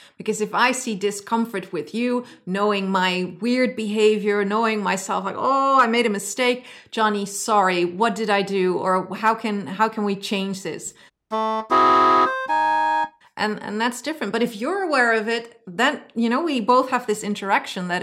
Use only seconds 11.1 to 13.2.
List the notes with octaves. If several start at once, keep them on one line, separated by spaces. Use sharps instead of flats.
A3
C4 E4 F#4 G#4
C5
D#4 G#5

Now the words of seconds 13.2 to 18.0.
And, and that's different. But if you're aware of it, then, you know, we both have this interaction that